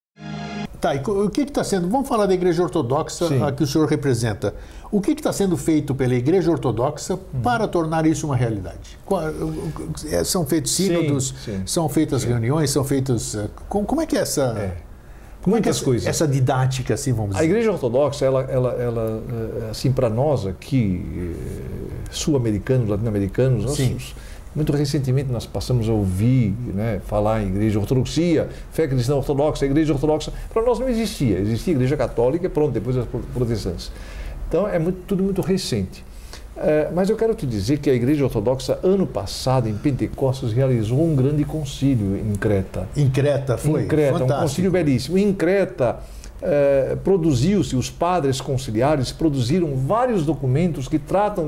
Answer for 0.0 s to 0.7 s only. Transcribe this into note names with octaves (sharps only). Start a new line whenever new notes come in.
D#2 D#3 G#3 F5 G#5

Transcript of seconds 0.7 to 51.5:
Tá, e o que está sendo. Vamos falar da Igreja Ortodoxa Sim. a que o senhor representa. O que está sendo feito pela Igreja Ortodoxa Hum. para tornar isso uma realidade? É, são feitos sínodos, sim. são feitas reuniões, são feitos. eh, com- como é que é essa. É. Como é que é Muitas essa, coisas. essa didática, assim, vamos A dizer? Igreja Ortodoxa, ela, ela, ela eh, assim, para nós aqui, eh, sul-americanos, latino-americanos, nós- Sim. Muito recentemente nós passamos a ouvir né, falar em Igreja Ortodoxia, fé cristã ortodoxa, Igreja Ortodoxa. Para nós não existia. Existia Igreja Católica e pronto, depois as pro- protestantes. Então é muito- tudo muito recente. Eh, mas eu quero te dizer que a Igreja Ortodoxa, ano passado, em Pentecostes, realizou um grande concílio em Creta. Em Creta foi. Em Creta, um fantástico. concílio belíssimo. Em Creta, eh, produziu-se, os padres conciliares produziram vários documentos que tratam